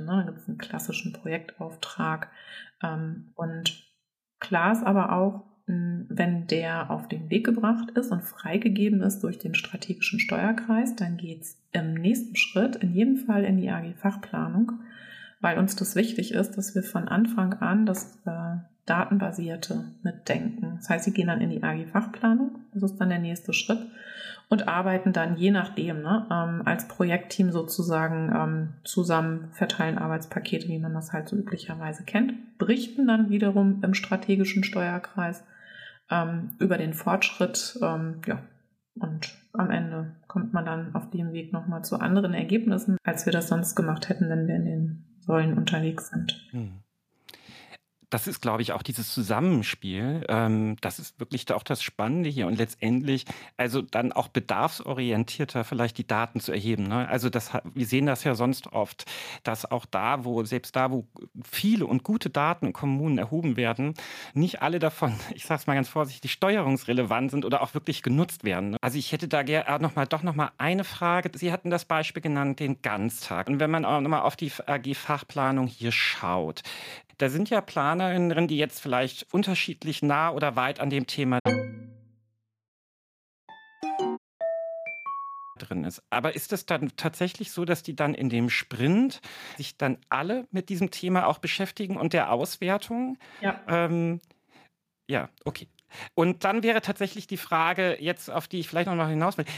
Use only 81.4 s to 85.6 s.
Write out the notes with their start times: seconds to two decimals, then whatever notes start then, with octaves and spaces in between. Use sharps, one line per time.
81.45 A2 B3 C5 G6 C#7
83.49 A5
83.83 D#4 G5
83.99 A#3 C4 D#4 F#4
84.41 E5
84.86 D7
85.06 C#6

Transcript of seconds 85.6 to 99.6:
drin ist. Aber ist es dann tatsächlich so, dass die dann in dem Sprint sich dann alle mit diesem Thema auch beschäftigen und der Auswertung? Ja. Ähm, ja, okay. Und dann wäre tatsächlich die Frage, jetzt auf die ich vielleicht noch mal hinaus will,